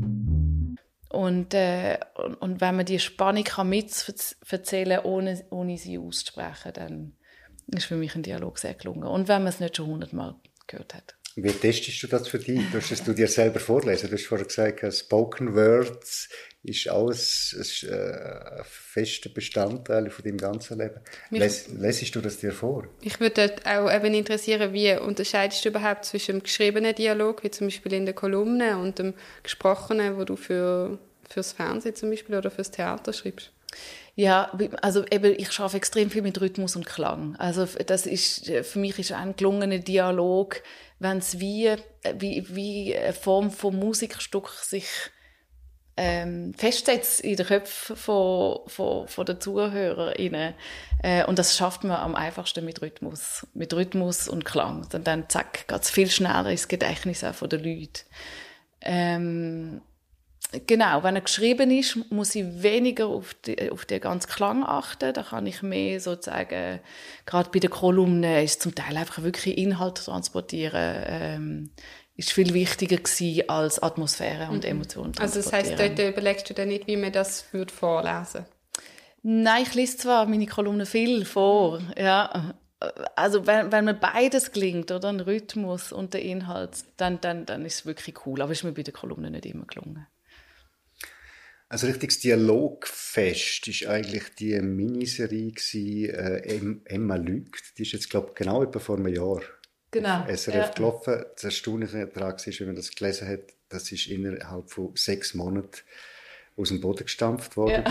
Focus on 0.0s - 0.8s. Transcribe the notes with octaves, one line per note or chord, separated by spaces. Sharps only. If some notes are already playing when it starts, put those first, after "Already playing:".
Already playing: A#2 G#3 C#4
D#2 D#3 A#3 C#4
B3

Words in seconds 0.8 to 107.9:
Und, äh, und, und, wenn man die Spannung kann mit erzählen ohne, ohne sie auszusprechen, dann ist für mich ein Dialog sehr gelungen. Und wenn man es nicht schon hundertmal gehört hat. Wie testest du das für dich? Du dir selber vorlesen? Du hast vorher gesagt, Spoken Words ist alles ein, äh, fester Bestandteil von deinem ganzen Leben. Les, lesest du das dir vor? Ich würde auch eben interessieren, wie unterscheidest du überhaupt zwischen dem geschriebenen Dialog, wie zum Beispiel in der Kolumne, und dem gesprochenen, wo du für fürs Fernsehen zum Beispiel oder fürs Theater schreibst? Ja, also eben, ich schaffe extrem viel mit Rhythmus und Klang. Also das ist, für mich ist ein gelungener Dialog, wenn es wie, wie, wie eine Form von Musikstück sich ähm, festsetzt in den Köpfen von, von, von den ZuhörerInnen. Äh, und das schafft man am einfachsten mit Rhythmus. Mit Rhythmus und Klang. Und dann, zack, geht's viel schneller ins Gedächtnis auch von den Leuten. Ähm, Genau, wenn er geschrieben ist, muss ich weniger auf, die, auf den ganzen Klang achten. Da kann ich mehr sozusagen, gerade bei den Kolumnen ist zum Teil einfach wirklich Inhalt transportieren, ähm, ist viel wichtiger gewesen als Atmosphäre und mhm. Emotionen Also das heißt, dort überlegst du dir nicht, wie man das würde vorlesen? Nein, ich lese zwar meine Kolumnen viel vor, ja, also wenn, wenn mir beides gelingt, oder ein Rhythmus und der Inhalt, dann, dann, dann ist es wirklich cool. Aber ist mir bei der Kolumne nicht immer gelungen. Also richtiges Dialogfest ist eigentlich die Miniserie gewesen, äh, Emma lügt. Die ist jetzt glaube genau etwa vor einem Jahr genau, SRF ja. gelaufen. Das Erstaunliche daran ist, wenn man das gelesen hat, das ist innerhalb von sechs Monaten aus dem Boden gestampft worden, ja.